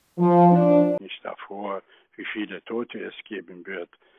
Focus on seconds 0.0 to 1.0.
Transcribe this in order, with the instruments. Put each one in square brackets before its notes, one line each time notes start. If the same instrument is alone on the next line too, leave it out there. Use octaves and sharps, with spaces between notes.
[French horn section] F3
D4